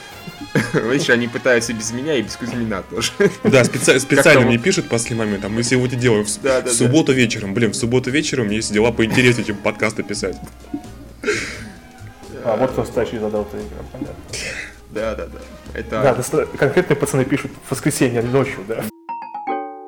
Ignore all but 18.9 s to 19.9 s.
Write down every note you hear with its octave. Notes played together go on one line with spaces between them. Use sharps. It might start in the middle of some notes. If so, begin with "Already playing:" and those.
Already playing: E4
A#5
A5
G#5
D4 F#4 A4 C#5 G5